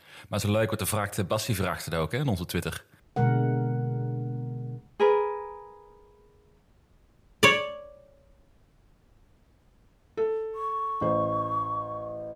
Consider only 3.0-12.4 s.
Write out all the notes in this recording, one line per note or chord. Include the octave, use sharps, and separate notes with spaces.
B2 D3 G#3 A#4 F#5
G#4 A#4 B4
C#5 D5
A4
C#6
A1 C5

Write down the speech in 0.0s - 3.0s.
Maar zo leuk wat de vraagt, eh, Bassie vraagt het ook hè, in onze Twitter.